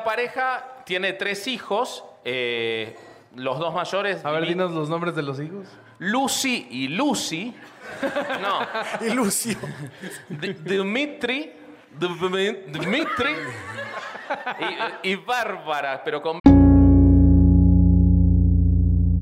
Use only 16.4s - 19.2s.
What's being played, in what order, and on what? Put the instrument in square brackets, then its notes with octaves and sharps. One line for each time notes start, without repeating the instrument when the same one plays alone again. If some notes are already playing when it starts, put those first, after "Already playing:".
[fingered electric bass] A#1 F2 C#4